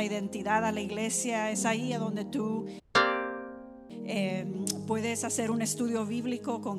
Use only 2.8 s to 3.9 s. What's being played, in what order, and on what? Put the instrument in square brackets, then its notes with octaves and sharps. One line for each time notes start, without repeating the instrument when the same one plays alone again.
[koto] A#3 C4 G4 D5